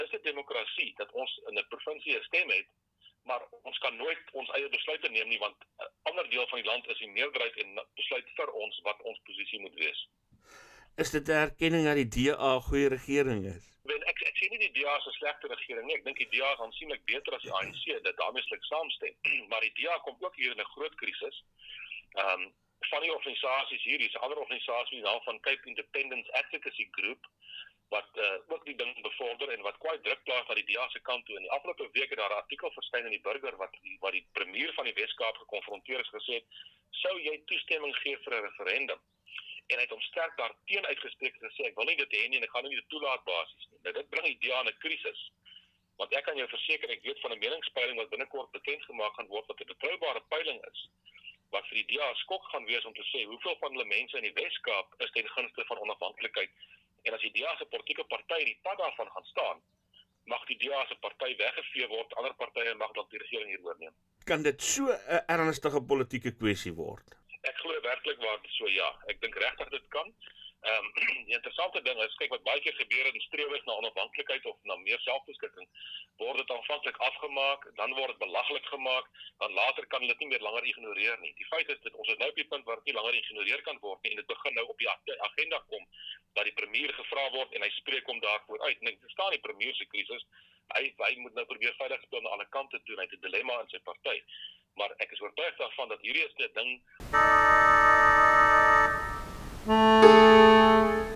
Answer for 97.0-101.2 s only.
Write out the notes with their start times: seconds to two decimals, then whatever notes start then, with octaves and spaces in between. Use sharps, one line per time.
97.13 D#4 A4 D5 D#5
99.68 A3
100.02 G#4 A4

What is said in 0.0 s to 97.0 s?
Is dit demokrasie dat ons in 'n provinsie 'n stem het, maar ons kan nooit ons eie besluite neem nie want 'n ander deel van die land is die meerderheid en besluit vir ons wat ons posisie moet wees. Is dit 'n erkenning dat die DA 'n goeie regering is? Wel ek ek sê nie die DA is 'n slegte regering nie. Ek dink die DA is aansienlik beter as die ANC. Dit daarmee ek saamstem. maar die DA kom ook hier in 'n groot krisis. Ehm um, van die organisasies hier, hier's 'n ander organisasie naam van Cape Independence Advocacy Group wat uh, ook die ding bevorder en wat kwai druk plaas na die DA se kant toe. In die afgelope week het daar 'n artikel verskyn in die Burger wat die, wat die premier van die Wes-Kaap gekonfronteer is gesê, "Sou jy toestemming gee vir 'n referendum?" En hy het hom sterk daarteen uitgespreek en gesê, "Ek wil nie dit hê nie en ek gaan nie dit toelaat basies nie." Nou dit bring die DA in 'n krisis. Want ek kan jou verseker, ek weet van 'n meningspeiling wat binnekort bekend gemaak gaan word wat 'n betroubare peiling is wat vir die DA skok gaan wees om te sê hoeveel van hulle mense in die Wes-Kaap is ten gunste van onafhanklikheid? En as die DA se politieke party die pad daarvan gaan staan mag die DA se party weggevee word ander partye mag dalk die regering hier oorneem. Kan dit so 'n ernstige politieke kwessie word? Ek glo werklik waar so ja. Ek dink regtig dit kan Ehm um, die interessante ding is kyk wat baie keer gebeur in strewe na onafhanklikheid of na meer selfbeskikking word dit aanvanklik afgemaak, dan word dit belaglik gemaak, dan later kan dit nie meer langer ignoreer nie. Die feit is dit ons is nou op die punt waar dit nie langer geïgnoreer kan word nie en dit begin nou op die agenda kom dat die premier gevra word en hy spreek hom daarvoor uit. En ek verstaan die premier se krisis. Hy hy moet nou probeer veilig speel aan alle kante toe. Hy het 'n dilemma in sy party. Maar ek is oortuig daarvan dat hierdie is 'n ding